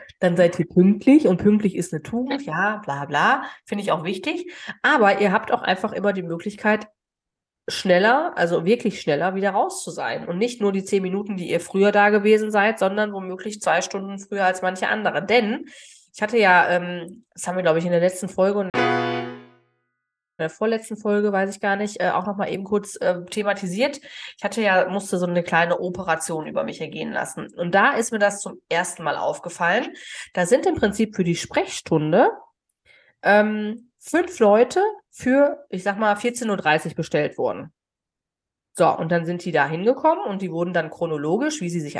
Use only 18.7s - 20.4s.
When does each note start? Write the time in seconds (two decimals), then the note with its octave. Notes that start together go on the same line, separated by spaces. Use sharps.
18.74 B2 B3 F4 G#4 B4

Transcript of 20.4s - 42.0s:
der vorletzten Folge, weiß ich gar nicht, äh, auch noch mal eben kurz äh, thematisiert. Ich hatte ja, musste so eine kleine Operation über mich ergehen lassen. Und da ist mir das zum ersten Mal aufgefallen. Da sind im Prinzip für die Sprechstunde ähm, fünf Leute für, ich sag mal, 14.30 Uhr bestellt worden. So, und dann sind die da hingekommen und die wurden dann chronologisch, wie sie sich